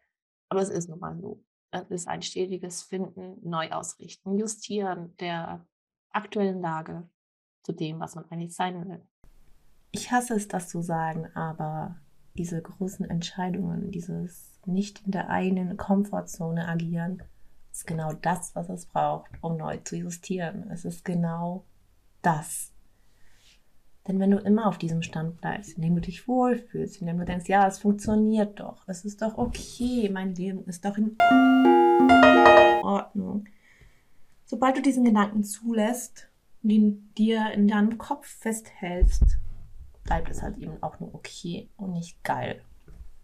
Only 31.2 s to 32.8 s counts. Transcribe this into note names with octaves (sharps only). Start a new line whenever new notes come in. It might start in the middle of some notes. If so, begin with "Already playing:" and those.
Already playing: F5
C4
F4 A#4 G#5
C4
F5
D#5
F4 A#4 G#5
D#5
D#5